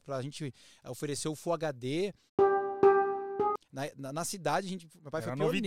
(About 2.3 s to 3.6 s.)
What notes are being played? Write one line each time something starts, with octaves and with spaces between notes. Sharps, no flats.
G4
G4
G#4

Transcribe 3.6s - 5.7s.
Na, na, na cidade, a gente, meu pai Era foi pioneiro.